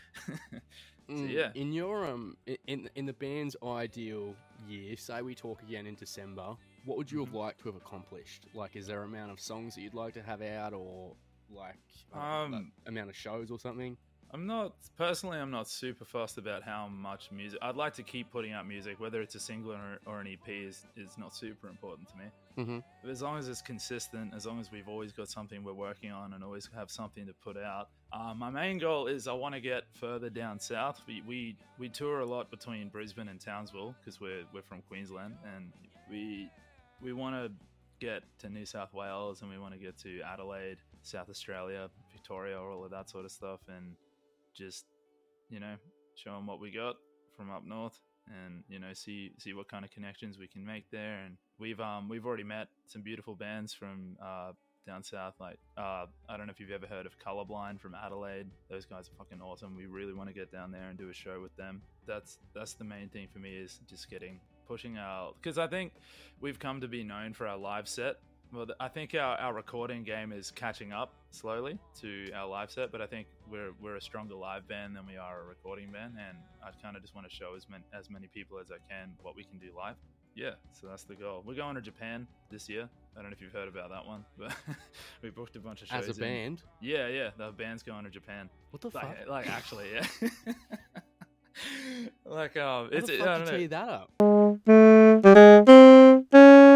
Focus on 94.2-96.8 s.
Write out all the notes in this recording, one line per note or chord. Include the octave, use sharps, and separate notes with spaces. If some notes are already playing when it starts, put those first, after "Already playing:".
Already playing: G#3
A3
G3
G#3
C4
C#4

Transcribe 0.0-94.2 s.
so Mm, yeah In your um, in in the band's ideal year, say we talk again in December, what would you Mm-hmm. have liked to have accomplished? Like, is there an amount of songs that you'd like to have out, or like I don't know, Um, amount of shows or something? I'm not personally. I'm not super fussed about how much music. I'd like to keep putting out music, whether it's a single or, or an EP is is not super important to me. Mm-hmm. As long as it's consistent, as long as we've always got something we're working on and always have something to put out. Uh, my main goal is I want to get further down south. We, we we tour a lot between Brisbane and Townsville because we're we're from Queensland and we we want to get to New South Wales and we want to get to Adelaide, South Australia, Victoria, all of that sort of stuff, and just you know show them what we got from up north and you know see see what kind of connections we can make there and we've um we've already met some beautiful bands from uh down south like uh i don't know if you've ever heard of colorblind from adelaide. Those guys are fucking awesome. We really want to get down there and do a show with them. That's that's the main thing for me is just getting pushing our because i think we've come to be known for our live set. Well, I think our, our recording game is catching up slowly to our live set, but I think we're we're a stronger live band than we are a recording band, and I kind of just want to show as many as many people as I can what we can do live. Yeah, so that's the goal. We're going to Japan this year. I don't know if you've heard about that one, but we booked a bunch of shows. As a in- band, Yeah, yeah, the band's going to Japan. what the fuck? Like, like actually, yeah. like um, How it's the I fuck don't you that up?